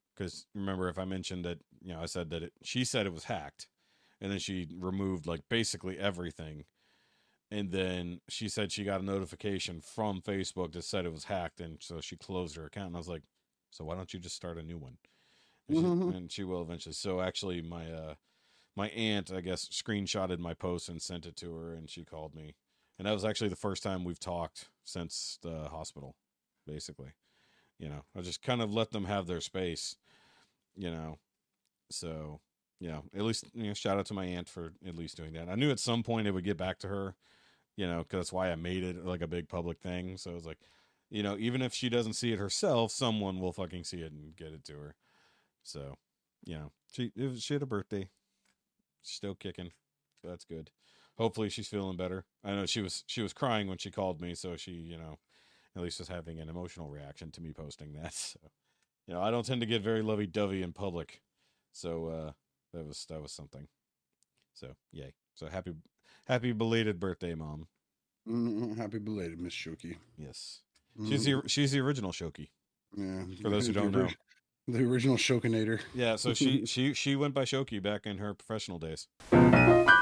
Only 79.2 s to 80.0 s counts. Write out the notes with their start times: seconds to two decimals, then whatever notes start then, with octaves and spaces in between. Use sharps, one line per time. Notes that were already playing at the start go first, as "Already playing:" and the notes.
79.32 C#2 B2 F3
79.53 B1 D#7
79.67 F4 D#5
79.86 B5 D6 F#6 G6